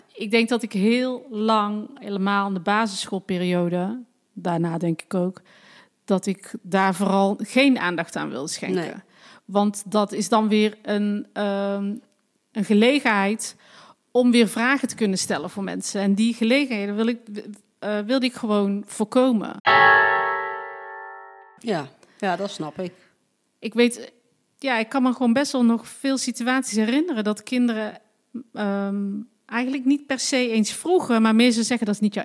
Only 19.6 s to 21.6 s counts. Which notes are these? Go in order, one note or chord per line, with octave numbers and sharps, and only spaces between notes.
G4 A4 A#4 C#5 E5 G#5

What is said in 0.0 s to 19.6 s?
Ik denk dat ik heel lang, helemaal in de basisschoolperiode, daarna denk ik ook, dat ik daar vooral geen aandacht aan wilde schenken. Nee. Want dat is dan weer een, um, een gelegenheid om weer vragen te kunnen stellen voor mensen. En die gelegenheden wil ik, uh, wilde ik gewoon voorkomen.